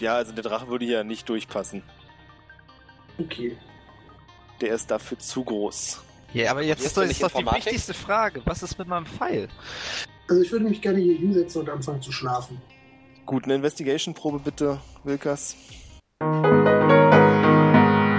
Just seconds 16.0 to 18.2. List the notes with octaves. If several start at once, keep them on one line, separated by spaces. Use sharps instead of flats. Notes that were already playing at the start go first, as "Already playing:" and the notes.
D#3
G#4 B4
G#2
B4 D#5
D#3
A#4 C#5
G#2 G#4 B4
D#3
G#2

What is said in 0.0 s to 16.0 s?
Ja, also der Drache würde hier nicht durchpassen. Okay. Der ist dafür zu groß. Ja, aber jetzt Jetzt ist doch, ist doch die wichtigste Frage. Was ist mit meinem Pfeil? Also ich würde mich gerne hier hinsetzen und anfangen zu schlafen. Gut, eine Investigation-Probe bitte, Wilkas.